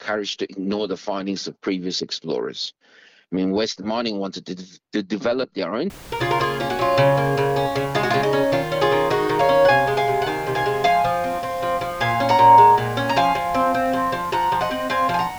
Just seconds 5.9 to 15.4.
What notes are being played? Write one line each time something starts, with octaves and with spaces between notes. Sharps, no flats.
A#4
C#3 F4 G#4
A#4
A#3 F4 G#4
C#4 F4
F#4
F#3 F4
C#3
A#3
C#3
C#4
C#3
G#3 F4
F#4
C#3 F4
D#4
C#4
D#3 F4
C#4
F4 G#4
D#3
G#3 D#4 F#4
D#3
C#5 F5
C#4
F#5
C3 F5 G#5
G#3
F5 G#5
C3
F#5
D#3 F5 G#5
C3
F5 G#5
G#3
F3 F5 G#5
F3
C4
C4
F3
F3
A#2 F5 G#5
C#4
F#5 A#5
A#2
G#3
A#2
C#4
A#5
F3 F5 G#5
F3
C4
C4
F3
F3
F3 F#5 A#5
F3
D#5 F#5
C4
C4 F5 G#5
F3
G#5
F#5 A#5